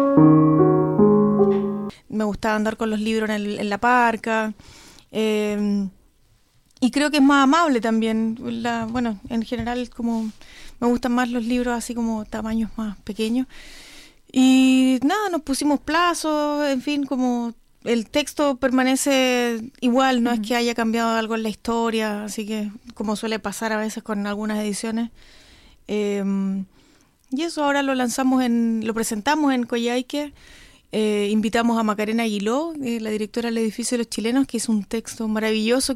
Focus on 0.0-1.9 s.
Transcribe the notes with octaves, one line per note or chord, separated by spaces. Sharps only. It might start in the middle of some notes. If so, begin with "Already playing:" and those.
Already playing: C#4
D#3
F#4
G#3
G4